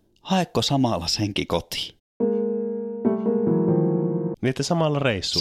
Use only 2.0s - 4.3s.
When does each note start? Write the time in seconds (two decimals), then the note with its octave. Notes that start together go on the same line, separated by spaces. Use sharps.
2.20 G#3 A#3
3.05 G3 A3
3.26 G#3 A#3
3.46 E3 F#3
3.68 D#3 F3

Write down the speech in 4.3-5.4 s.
Niin, että samalla reissulla?